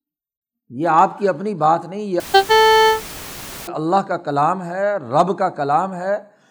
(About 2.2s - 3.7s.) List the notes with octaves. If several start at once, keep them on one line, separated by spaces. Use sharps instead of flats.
G4
A4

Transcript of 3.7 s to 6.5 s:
اللہ کا کلام ہے، رب کا کلام ہے۔